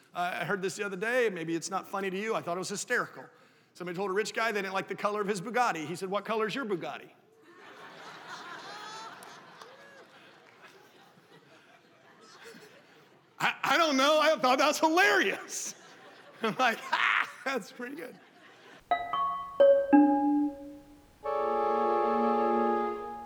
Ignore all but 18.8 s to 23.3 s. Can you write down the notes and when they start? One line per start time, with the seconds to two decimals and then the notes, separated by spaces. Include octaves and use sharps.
18.91 F5
19.13 C#6
19.60 C#5
19.93 D4
21.25 A#3 F4 G#4 A4 C#5 D5